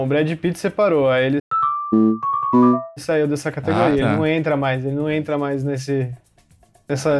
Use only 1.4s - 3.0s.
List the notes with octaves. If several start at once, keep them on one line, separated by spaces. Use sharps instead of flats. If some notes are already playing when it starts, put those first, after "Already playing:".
E6
D6
A2
C#6
D6
C#6
B2 B5
D6
E5